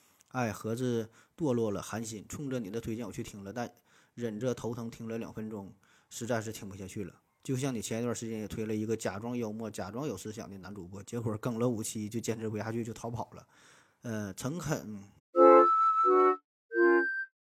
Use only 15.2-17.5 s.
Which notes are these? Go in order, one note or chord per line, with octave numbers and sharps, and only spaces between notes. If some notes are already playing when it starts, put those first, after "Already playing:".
C#4 F4 A4 C5 E6
D4 F#4 B4
C#4 F4 A#4 G6